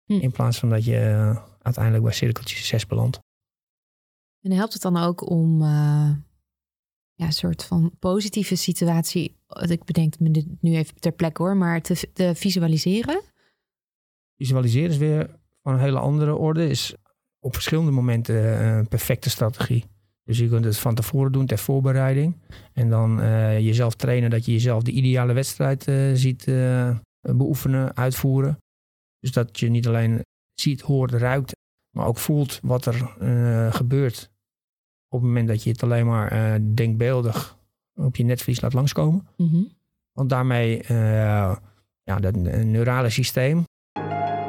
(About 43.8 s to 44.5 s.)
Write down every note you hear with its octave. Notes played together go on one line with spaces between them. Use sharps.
G#2 D#3 G#3 G#5
F5
G#5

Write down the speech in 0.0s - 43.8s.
Hm. In plaats van dat je uh, uiteindelijk bij cirkeltje 6 belandt. En helpt het dan ook om ja, een soort van positieve situatie, ik bedenk me dit nu even ter plekke hoor, maar te, te visualiseren? Visualiseren is weer van een hele andere orde. Is op verschillende momenten een perfecte strategie. Dus je kunt het van tevoren doen ter voorbereiding. En dan uh, jezelf trainen dat je jezelf de ideale wedstrijd uh, ziet beoefenen, uitvoeren. Dus dat je niet alleen ziet, hoort, ruikt, maar ook voelt wat er gebeurt. Op het moment dat je het alleen maar denkbeeldig op je netvlies laat langskomen. Mm -hmm. Want daarmee, ja, dat neurale systeem